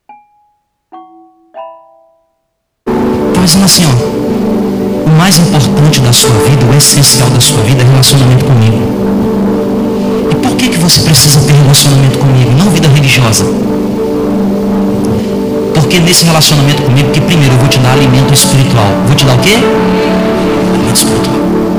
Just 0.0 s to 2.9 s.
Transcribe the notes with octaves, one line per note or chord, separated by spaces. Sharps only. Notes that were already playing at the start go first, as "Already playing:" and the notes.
G#5
E4 F#5 C#6
D#5 E5 G5 A#5 B5